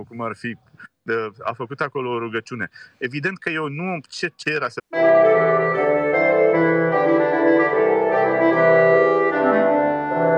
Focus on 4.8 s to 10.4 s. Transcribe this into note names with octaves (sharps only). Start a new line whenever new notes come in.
C2 C3 E3 E4
G4
G4
A4
E2 C3 E3 G4
G4
G4
D2 D3 A4
A4
G2 E3 C5
A4
E2 C3 E3 E4
E2 D3 G4
E4
D4
E2 D3 E4
E4
G4
C2 C3 E3 A4
C2 C3 E3 G4
E4
E4
C2 C3 E3 G4
E2 E3
G2 E3 D4
C4
A3
D4
D2 D3
D2 C3 E3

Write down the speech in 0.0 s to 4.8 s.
cum ar fi, a făcut acolo o rugăciune. Evident că eu nu, ce, ce era să